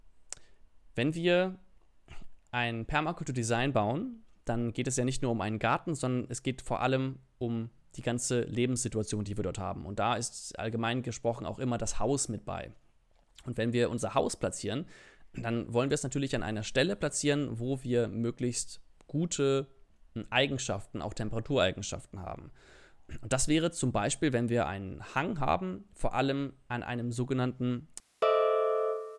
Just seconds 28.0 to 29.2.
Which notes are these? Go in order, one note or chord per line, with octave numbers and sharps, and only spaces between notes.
A4 C5 D#5 E5 D6 E6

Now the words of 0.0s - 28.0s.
Wenn wir ein Permakultur-Design bauen, dann geht es ja nicht nur um einen Garten, sondern es geht vor allem um die ganze Lebenssituation, die wir dort haben. Und da ist allgemein gesprochen auch immer das Haus mit bei. Und wenn wir unser Haus platzieren, dann wollen wir es natürlich an einer Stelle platzieren, wo wir möglichst gute Eigenschaften, auch Temperatureigenschaften haben. Und das wäre zum Beispiel, wenn wir einen Hang haben, vor allem an einem sogenannten,